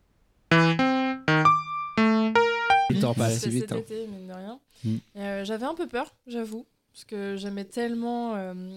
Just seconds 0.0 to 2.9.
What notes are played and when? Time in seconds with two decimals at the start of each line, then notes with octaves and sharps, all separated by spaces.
0.51 E3
0.79 C4
1.28 D#3
1.45 D6
1.97 A3
2.35 A#4
2.70 G5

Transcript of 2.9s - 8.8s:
Le temps passe C'était si vite. cet hein. été, mine de rien. Mm. Euh, J'avais un peu peur, j'avoue, parce que j'aimais tellement euh,